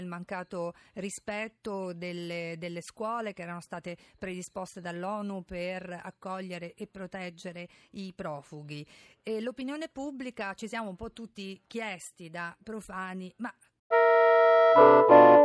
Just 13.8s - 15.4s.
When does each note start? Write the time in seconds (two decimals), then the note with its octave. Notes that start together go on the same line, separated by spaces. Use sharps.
13.92 A#4 E5
14.76 C3 D4 A4 B4 B5
15.09 B2 D4 F4